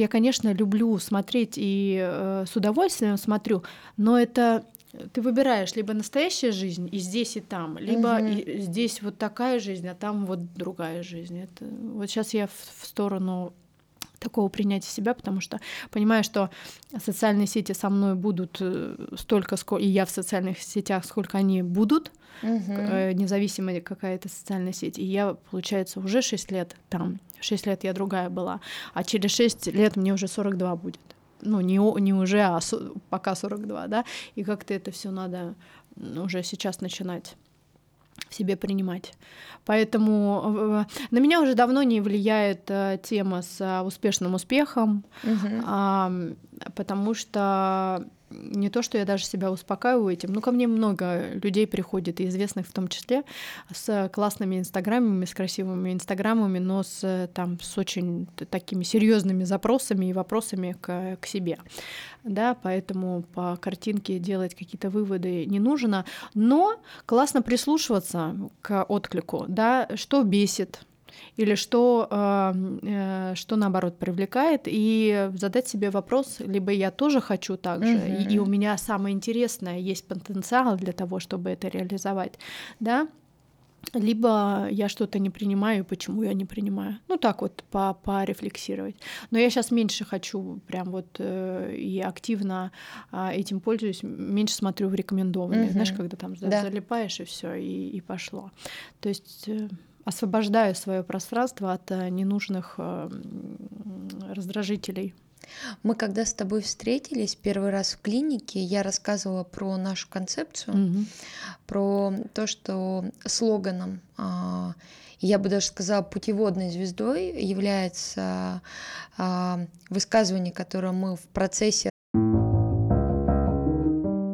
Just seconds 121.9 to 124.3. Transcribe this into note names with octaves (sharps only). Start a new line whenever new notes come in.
A2
A1
A1
A1
C#2
C#2
C#2
C#2
D#3
D#4
G3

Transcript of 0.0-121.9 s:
я, конечно, люблю смотреть и э, с удовольствием смотрю, но это ты выбираешь либо настоящая жизнь и здесь и там, либо угу. и здесь вот такая жизнь, а там вот другая жизнь. Это вот сейчас я в, в сторону такого принятия себя, потому что понимаю, что социальные сети со мной будут э, столько, сколько и я в социальных сетях, сколько они будут, угу. независимо какая это социальная сеть. И я, получается, уже 6 лет там, 6 лет я другая была, а через 6 лет мне уже 42 будет. Ну, не, не уже, а пока 42, да, и как-то это все надо уже сейчас начинать в себе принимать. Поэтому э, на меня уже давно не влияет э, тема с э, успешным успехом, угу. потому что не то, что я даже себя успокаиваю этим, ну, ко мне много людей приходит, и известных в том числе, с классными инстаграмами, с красивыми инстаграмами, но с, там, с очень такими серьезными запросами и вопросами к, к себе. Да, поэтому по картинке делать какие-то выводы не нужно, но классно прислушиваться к отклику, да, что бесит, или что, э, э, что наоборот привлекает, и задать себе вопрос, либо я тоже хочу так же, угу. и, и у меня самое интересное, есть потенциал для того, чтобы это реализовать, да, либо я что-то не принимаю, почему я не принимаю. Ну так вот, по порефлексировать. Но я сейчас меньше хочу прям вот э, и активно э, этим пользуюсь, меньше смотрю в рекомендованные. Угу. Знаешь, когда там да. залипаешь и все, и, и пошло. То есть... Э, освобождаю свое пространство от э, ненужных э, раздражителей. Мы когда с тобой встретились первый раз в клинике, я рассказывала про нашу концепцию, угу. про то, что слоганом а, я бы даже сказала, путеводной звездой является э, высказывание, которое мы в процессе